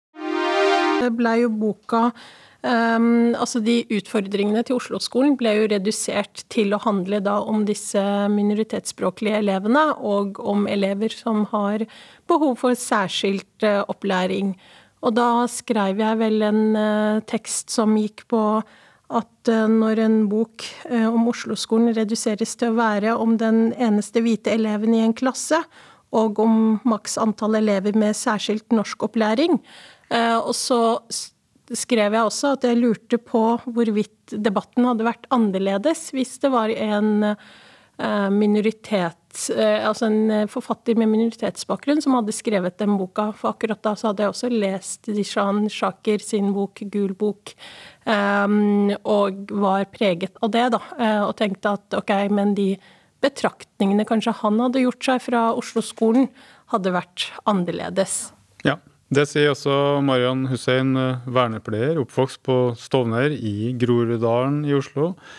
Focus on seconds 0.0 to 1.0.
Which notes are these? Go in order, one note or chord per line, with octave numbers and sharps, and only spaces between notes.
D#4 F4 G4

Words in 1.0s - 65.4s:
blei ble jo boka Um, altså De utfordringene til Oslo-skolen ble jo redusert til å handle da om disse minoritetsspråklige elevene, og om elever som har behov for særskilt uh, opplæring. Og da skrev jeg vel en uh, tekst som gikk på at uh, når en bok om Oslo-skolen reduseres til å være om den eneste hvite eleven i en klasse, og om maks antall elever med særskilt norskopplæring, og så skrev jeg også at jeg lurte på hvorvidt debatten hadde vært annerledes hvis det var en eh, minoritet eh, Altså en forfatter med minoritetsbakgrunn som hadde skrevet den boka. For akkurat da så hadde jeg også lest Dishan Shaker sin bok 'Gul bok', eh, og var preget av det, da. Og tenkte at ok, men de betraktningene kanskje han hadde gjort seg fra Oslo-skolen, hadde vært annerledes. Ja, det sier også Marian Hussein, eh, vernepleier, oppvokst på Stovner i Groruddalen i Oslo.